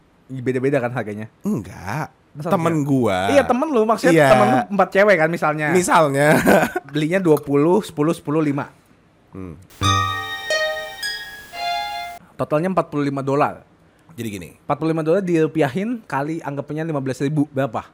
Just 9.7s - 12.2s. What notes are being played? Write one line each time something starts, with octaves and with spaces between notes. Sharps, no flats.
G2 A4 G5 D6 D#6 A#6
D#5
G#6
F5 G#5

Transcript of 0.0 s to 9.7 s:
Beda-beda kan harganya? Enggak. Temen gua. Iya, temen lu maksudnya Iya. temen lu empat cewek kan misalnya. Misalnya. Belinya 20, 10, 10, 5. Hmm.